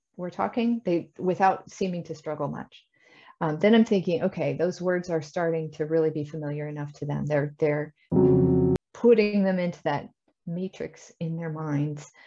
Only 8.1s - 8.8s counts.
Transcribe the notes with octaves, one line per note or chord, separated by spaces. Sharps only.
F2 C#3 F#3